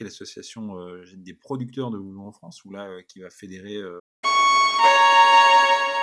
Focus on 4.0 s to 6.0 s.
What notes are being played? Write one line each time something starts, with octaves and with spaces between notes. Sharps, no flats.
C#6
C#5 A#5